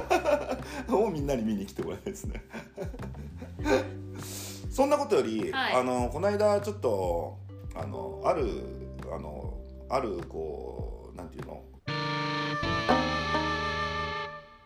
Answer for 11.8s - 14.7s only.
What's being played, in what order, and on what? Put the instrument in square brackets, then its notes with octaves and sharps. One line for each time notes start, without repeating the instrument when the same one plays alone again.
[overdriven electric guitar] D3 A#4 [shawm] D5
[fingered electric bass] F1 F#2 E3 [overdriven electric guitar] E4 A4
[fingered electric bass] D#2 [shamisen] B3 C4 D#4 [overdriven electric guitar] G#4 A4
[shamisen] D#4